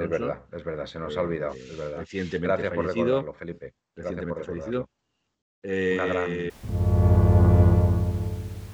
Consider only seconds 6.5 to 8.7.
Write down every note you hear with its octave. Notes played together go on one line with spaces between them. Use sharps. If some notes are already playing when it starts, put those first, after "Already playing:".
G#1 F2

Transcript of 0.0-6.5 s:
Es verdad, es verdad, se nos ha olvidado. Es verdad. Recientemente Gracias por recordarlo, Felipe. Recientemente fallecido. Una gran,